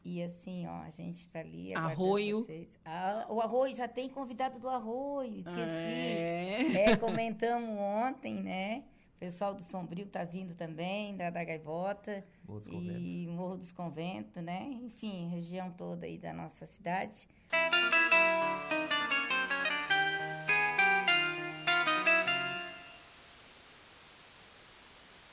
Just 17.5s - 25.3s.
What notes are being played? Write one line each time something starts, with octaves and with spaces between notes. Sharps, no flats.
F2 E4 E5
F4 F5
A#3
E4 E5
F#3 E4 E5
D3
F2 D#4 D#5
D4 D5
A#3
C#4 C#5
F#3 C4 C5
C#4 C#5
D3
D#5
D4 D5
D#3 G4 G5
D#3
B3 G#4 G#5
F#3 G4 G5
D#3 F4 F5
D#3
B3 F4 F5
D#4 D#5
F#3
E4 E5
C#3 F4 F5